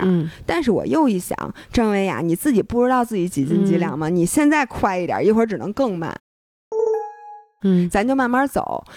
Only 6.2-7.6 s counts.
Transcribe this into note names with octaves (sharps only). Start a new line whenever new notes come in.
A4
A#4
A4
G#5